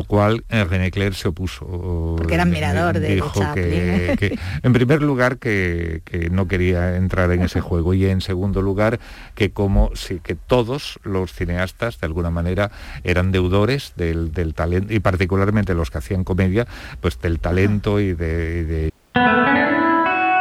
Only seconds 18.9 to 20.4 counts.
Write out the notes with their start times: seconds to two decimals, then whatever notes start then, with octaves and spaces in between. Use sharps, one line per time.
19.16 B3
19.26 A3
19.37 B3
19.47 C#4
19.56 D4
19.66 E4
20.06 F#4